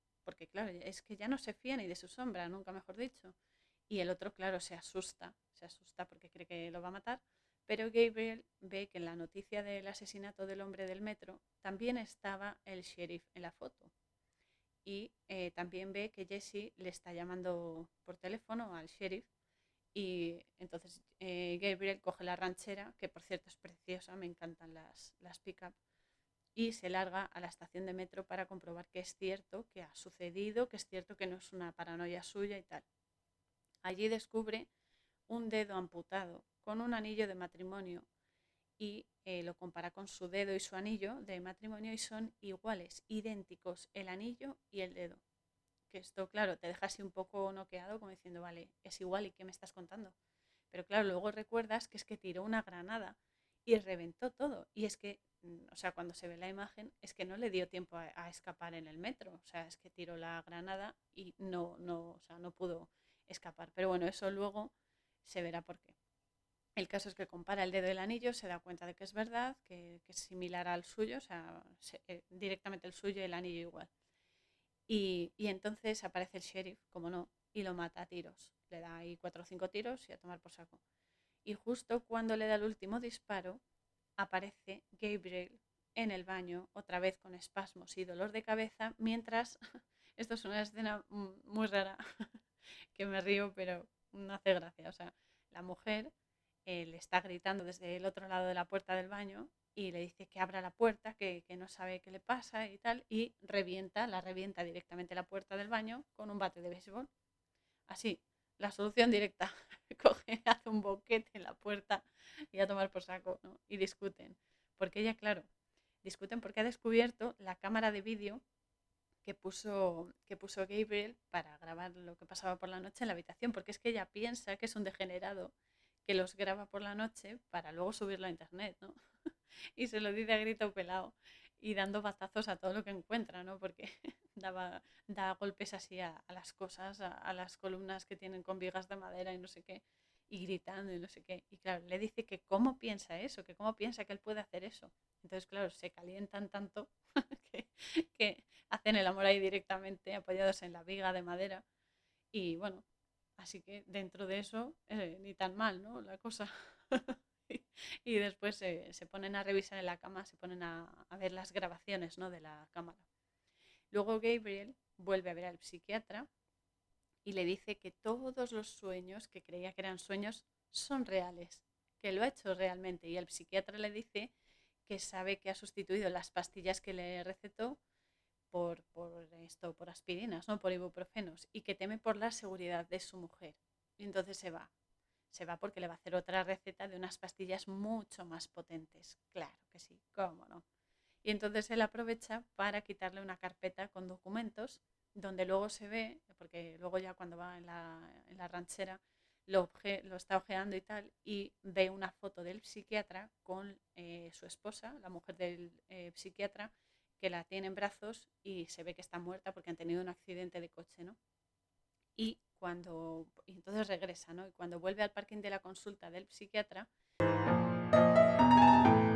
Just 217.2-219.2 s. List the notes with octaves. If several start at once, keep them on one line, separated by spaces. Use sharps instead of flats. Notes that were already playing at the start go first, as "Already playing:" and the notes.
Already playing: G#2 E3 C5
A#2 F3
A#2 F3 D#5
E5
E2 B2 A#5
A#5
G#5
A5
A#5
A5
A2 E3 G5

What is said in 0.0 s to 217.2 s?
Porque claro, es que ya no se fía ni de su sombra, nunca mejor dicho. Y el otro, claro, se asusta, se asusta porque cree que lo va a matar pero Gabriel ve que en la noticia del asesinato del hombre del metro también estaba el sheriff en la foto. Y eh, también ve que Jesse le está llamando por teléfono al sheriff. Y entonces eh, Gabriel coge la ranchera, que por cierto es preciosa, me encantan las, las pick-up, y se larga a la estación de metro para comprobar que es cierto, que ha sucedido, que es cierto que no es una paranoia suya y tal. Allí descubre un dedo amputado con un anillo de matrimonio y eh, lo compara con su dedo y su anillo de matrimonio y son iguales, idénticos, el anillo y el dedo. Que esto, claro, te deja así un poco noqueado como diciendo, vale, es igual y qué me estás contando. Pero claro, luego recuerdas que es que tiró una granada y reventó todo. Y es que mm, o sea, cuando se ve la imagen, es que no le dio tiempo a, escapar en el metro. O sea, es que tiró la granada y no, no, o sea, no pudo escapar. Pero bueno, eso luego se verá por qué. El caso es que compara el dedo del anillo, se da cuenta de que es verdad, que, es similar al suyo, o sea, eh, directamente el suyo y el anillo igual. Y, y, entonces aparece el sheriff, como no, y lo mata a tiros. Le da ahí cuatro o cinco tiros y a tomar por saco. Y justo cuando le da el último disparo, aparece Gabriel en el baño, otra vez con espasmos y dolor de cabeza, mientras, esto es una escena muy rara, que me río, pero no hace gracia. O sea, la mujer eh, le está gritando desde el otro lado de la puerta del baño y le dice que abra la puerta, que, que, no sabe qué le pasa y tal, y revienta, la revienta directamente la puerta del baño con un bate de béisbol. Así, la solución directa. Coge, hace un boquete en la puerta y a tomar por saco, ¿no? Y discuten. Porque ella, claro, discuten porque ha descubierto la cámara de vídeo que puso, que puso Gabriel para grabar lo que pasaba por la noche en la habitación, porque es que ella piensa que es un degenerado que los graba por la noche para luego subirlo a internet, ¿no? y se lo dice a grito pelado y dando batazos a todo lo que encuentra, ¿no? Porque daba, da golpes así a, las cosas, a, las columnas que tienen con vigas de madera y no sé qué, y gritando y no sé qué. Y claro, le dice que cómo piensa eso, que cómo piensa que él puede hacer eso. Entonces, claro, se calientan tanto que, hacen el amor ahí directamente, apoyados en la viga de madera. Y bueno, así que dentro de eso, eh, ni tan mal, ¿no? La cosa. y después se, ponen a revisar en la cama, se ponen a, ver las grabaciones ¿no? de la cámara. Luego Gabriel vuelve a ver al psiquiatra y le dice que todos los sueños que creía que eran sueños son reales, que lo ha hecho realmente. Y el psiquiatra le dice que sabe que ha sustituido las pastillas que le recetó por, por esto, por aspirinas, ¿no? por ibuprofenos, y que teme por la seguridad de su mujer. Y entonces se va se va porque le va a hacer otra receta de unas pastillas mucho más potentes. Claro que sí, cómo no. Y entonces él aprovecha para quitarle una carpeta con documentos donde luego se ve, porque luego ya cuando va en la, ranchera lo, está ojeando y tal, y ve una foto del psiquiatra con eh, su esposa, la mujer del eh, psiquiatra, que la tiene en brazos y se ve que está muerta porque han tenido un accidente de coche, ¿no? Y cuando entonces regresa, ¿no? Y cuando vuelve al parking de la consulta del psiquiatra,